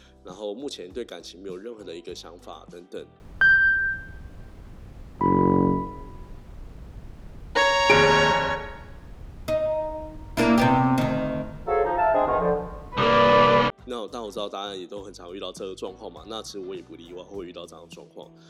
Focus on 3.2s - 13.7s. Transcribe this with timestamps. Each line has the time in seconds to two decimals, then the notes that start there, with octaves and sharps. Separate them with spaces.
3.41 G6
5.21 F#1 B5
7.56 C#5 A#5
7.90 F1 D#2 G#4 D7
9.48 D#4
10.37 A#3 D4 E4
10.58 C3 B3 G4
10.98 D2 D#3
11.67 F3 F#3 G#4 A4
11.84 F3 D#4
11.97 E5 F5 A5
12.14 G#3 C4 D4 G#4
12.27 G#2 B2 D#3
12.40 D3 F3
12.97 C2 A#3 B4 D5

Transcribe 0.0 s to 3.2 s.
然后目前对感情没有任何的一个想法等等。